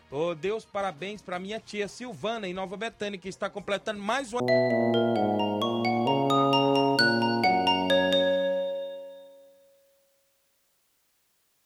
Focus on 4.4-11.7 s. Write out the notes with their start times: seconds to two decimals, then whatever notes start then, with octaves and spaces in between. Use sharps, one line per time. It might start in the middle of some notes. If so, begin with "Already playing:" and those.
Already playing: B2
4.48 E5
4.70 A#2 E5
4.94 A#4
5.16 G#2 F#5
5.39 A#5
5.62 A#2 C#6
5.85 F#5
6.07 C#3 A#5
6.30 D#6
6.53 A#5
6.76 A#5
6.98 A#2 F#6
7.22 A#5
7.44 F#2 F#5
7.67 A#5
7.90 C#5
8.13 C#5